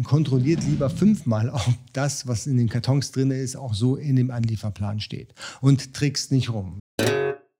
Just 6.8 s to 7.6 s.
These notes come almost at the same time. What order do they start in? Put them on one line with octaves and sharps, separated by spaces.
A2 F#2 C#3